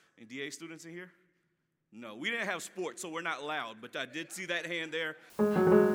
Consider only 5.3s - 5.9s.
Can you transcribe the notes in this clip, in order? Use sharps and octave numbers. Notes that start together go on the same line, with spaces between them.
G#3
F#3
F#3
G#3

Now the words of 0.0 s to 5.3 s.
Any DA students in here? No, we didn't have sports, so we're not loud, but I did see that hand there.